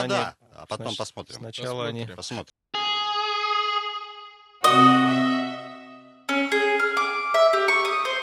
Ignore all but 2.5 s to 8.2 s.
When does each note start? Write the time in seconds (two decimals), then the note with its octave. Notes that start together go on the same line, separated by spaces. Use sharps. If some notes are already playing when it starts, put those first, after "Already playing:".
2.75 G#4
4.64 C3 F#4 D#5
5.08 E5
6.29 C#4
6.52 G#4
6.79 F6
6.97 D6
7.34 E5
7.53 G4
7.68 C#6
7.85 D#6
8.05 C5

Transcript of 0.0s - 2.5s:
они... да, а потом снач- посмотрим. Сначала они... Посмотрим. Посмотрим.